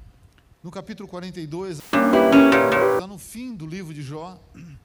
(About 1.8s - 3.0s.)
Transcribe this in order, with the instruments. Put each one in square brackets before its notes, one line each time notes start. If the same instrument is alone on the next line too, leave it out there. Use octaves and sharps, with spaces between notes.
[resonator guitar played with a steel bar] G2 [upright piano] A#3 C#4
[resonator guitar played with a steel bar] E4 [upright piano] G4 B4
[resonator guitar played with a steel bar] C#4 [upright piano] A#4 C#5
[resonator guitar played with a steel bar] A#2 [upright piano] G4 B4
[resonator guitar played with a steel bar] A#2 [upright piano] C#5
[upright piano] G4 B4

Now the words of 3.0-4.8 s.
lá no fim do livro de Jó,